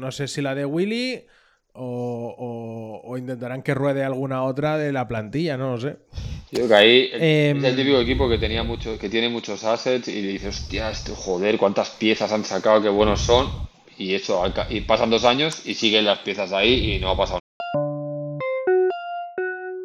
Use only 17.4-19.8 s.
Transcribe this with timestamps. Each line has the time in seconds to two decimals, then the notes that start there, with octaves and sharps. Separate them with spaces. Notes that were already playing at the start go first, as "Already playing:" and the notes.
17.60 F5
17.74 D3
18.40 C5
18.67 F#4
18.90 F5
19.38 F#4